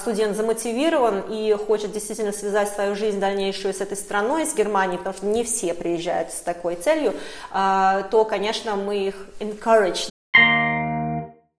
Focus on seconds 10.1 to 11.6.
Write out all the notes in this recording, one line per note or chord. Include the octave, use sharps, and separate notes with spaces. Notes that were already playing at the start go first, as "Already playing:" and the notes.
D#2 A#3 A#5 C6